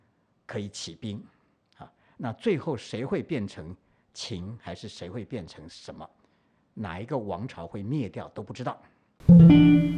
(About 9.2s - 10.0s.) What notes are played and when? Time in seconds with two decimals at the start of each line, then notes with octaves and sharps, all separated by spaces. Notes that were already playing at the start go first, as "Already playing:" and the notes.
9.29 F3
9.39 E3
9.50 D4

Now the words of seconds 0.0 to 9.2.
可以起兵啊。那最后谁会变成秦，还是谁会变成什么？哪一个王朝会灭掉都不知道。